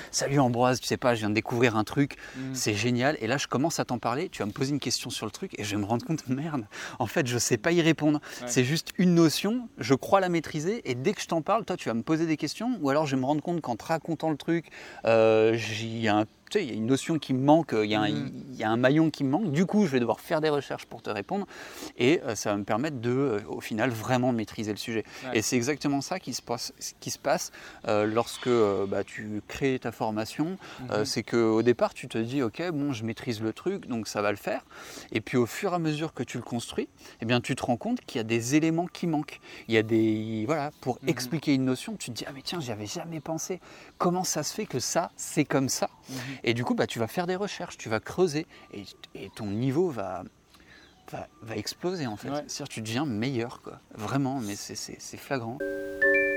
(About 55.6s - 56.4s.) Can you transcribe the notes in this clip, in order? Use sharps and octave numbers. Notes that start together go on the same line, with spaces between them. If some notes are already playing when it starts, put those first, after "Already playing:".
Already playing: D4 G4 C#5 G6
D4 G4 C#5 A6
D7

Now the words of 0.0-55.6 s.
Salut Ambroise, tu sais pas, je viens de découvrir un truc, mm. c'est génial. Et là, je commence à t'en parler, tu vas me poser une question sur le truc, et je vais me rendre compte, merde, en fait, je sais pas y répondre. C'est juste une notion, je crois la maîtriser, et dès que je t'en parle, toi, tu vas me poser des questions, ou alors je vais me rendre compte qu'en te racontant le truc, euh, j'ai un tu sais, il y a une notion qui me manque, il y, a un, mm. il y, a un, maillon qui me manque. Du coup, je vais devoir faire des recherches pour te répondre et euh, ça va me permettre de, euh, au final, vraiment maîtriser le sujet. Et c'est exactement ça qui se passe, qui se passe euh, lorsque bah, tu crées ta formation. Mm-hmm. c'est qu'au départ, tu te dis, OK, bon, je maîtrise le truc, donc ça va le faire. Et puis, au fur et à mesure que tu le construis, eh bien, tu te rends compte qu'il y a des éléments qui manquent. Il y a des, voilà, pour mm-hmm. expliquer une notion, tu te dis, ah mais tiens, j'y avais jamais pensé. Comment ça se fait que ça, c'est comme ça? Mm-hmm. Et du coup, bah, tu vas faire des recherches, tu vas creuser et, ton niveau va, va, exploser en fait. C'est-à-dire tu deviens meilleur, quoi. Vraiment, mais c'est flagrant.